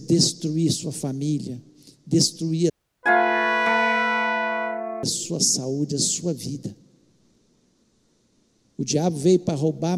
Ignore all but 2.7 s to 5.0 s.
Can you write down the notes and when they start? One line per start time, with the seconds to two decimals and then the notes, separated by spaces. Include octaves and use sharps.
3.06 A3 F4 B4 G#5
3.66 A3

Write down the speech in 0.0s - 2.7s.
destruir sua família, destruir